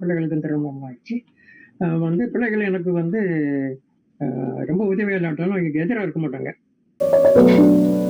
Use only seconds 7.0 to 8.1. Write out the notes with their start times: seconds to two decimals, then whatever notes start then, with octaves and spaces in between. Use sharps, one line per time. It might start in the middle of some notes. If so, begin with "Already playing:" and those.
Already playing: C#5 D5
7.13 C#5
7.25 C#5
7.35 B2 F#3 A3 B4
7.58 D4